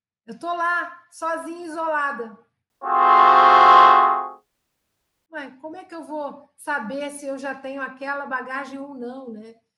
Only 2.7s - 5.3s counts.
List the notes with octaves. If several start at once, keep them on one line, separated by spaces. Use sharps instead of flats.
A3 C4 F4 F#4 G#4 C5